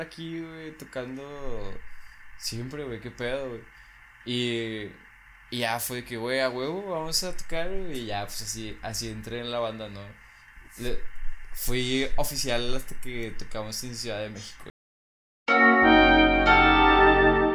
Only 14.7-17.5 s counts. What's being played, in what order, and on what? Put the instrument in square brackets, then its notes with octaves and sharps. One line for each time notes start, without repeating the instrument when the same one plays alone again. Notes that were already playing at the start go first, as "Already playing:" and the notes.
[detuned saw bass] A#3 [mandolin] C#4 F#4 [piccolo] E6
[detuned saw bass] F#1 [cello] D#4 [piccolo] G5
[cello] D#4 G4 [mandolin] A4 F#5 F6 [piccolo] A5